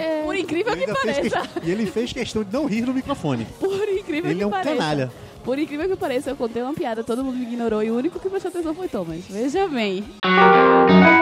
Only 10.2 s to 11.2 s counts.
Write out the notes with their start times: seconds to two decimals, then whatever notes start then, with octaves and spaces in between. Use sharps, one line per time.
10.24 F#3
10.37 G4 A#4
10.54 F2
10.89 F#2 D#4
11.02 E4 F#5